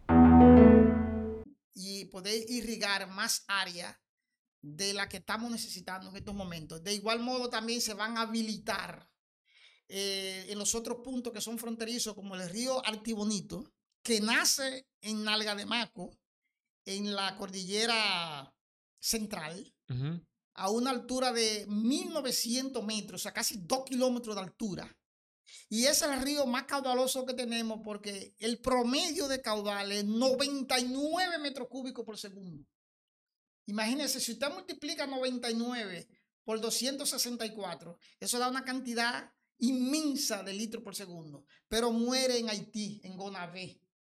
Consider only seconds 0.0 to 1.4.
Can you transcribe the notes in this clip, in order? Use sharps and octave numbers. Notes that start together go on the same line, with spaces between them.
E2
E2
B3
A3